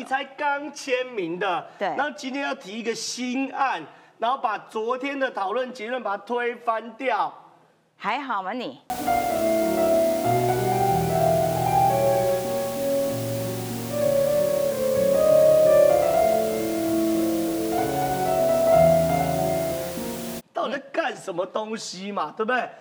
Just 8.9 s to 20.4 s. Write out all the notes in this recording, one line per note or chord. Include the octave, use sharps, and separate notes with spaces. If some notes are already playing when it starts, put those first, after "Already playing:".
Already playing: F#3 B3 F#5
D4
F5
A2 E5
F#3
E5
B3
B2 F5
F#5
G3
G5
E2
F#5
E5
E2 F5
F#5
B2
G#5
G5
G3
C#5
F#3 C#5
A#3
C#4
A#2
F#3
A#3
D5
D3 C#5
D5
F#3
C#5
A3
C5
F#2 C#5
D#5
D5
D3
D#5
F#3
D5
F3 F5
E5
F5
A3
A2
A2
F3
A3
F5
C#3 F#5
F#5
F#3
E5
B3
E5
E5
E2 F5
C#3
F5
F#5
F#3
F3
A#3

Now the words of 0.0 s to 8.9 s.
你才刚签名的，对然后今天要提一个新案，然后把昨天的讨论结论把它推翻掉。还好吗你？